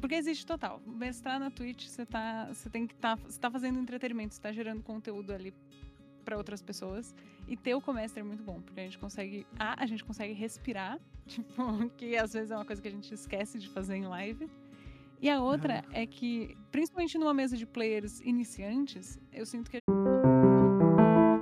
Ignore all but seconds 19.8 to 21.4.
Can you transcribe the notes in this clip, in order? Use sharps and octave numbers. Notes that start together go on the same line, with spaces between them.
G3
C4
C3
G3
G3
E3
A3
E4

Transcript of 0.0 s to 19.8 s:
Porque existe total. Mestrar na Twitch, você tá. Você tem que. Tá, você tá fazendo entretenimento, você tá gerando conteúdo ali para outras pessoas. E ter o comestre é muito bom, porque a gente consegue. A, a gente consegue respirar, tipo, que às vezes é uma coisa que a gente esquece de fazer em live. E a outra é que, principalmente numa mesa de players iniciantes, eu sinto que a